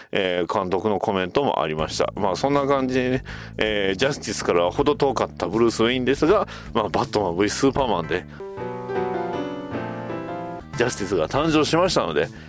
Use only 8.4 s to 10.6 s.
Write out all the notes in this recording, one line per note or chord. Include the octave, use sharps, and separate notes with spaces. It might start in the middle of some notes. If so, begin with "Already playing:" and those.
Already playing: G3 G4
B2 F#3 B3
G4
B2 F#3 G3 B3 F#4
F3 F4
C#3 F#3 B3 D4
A#2 F3 A3 C4
E3 G3 C4 E4
F3 F4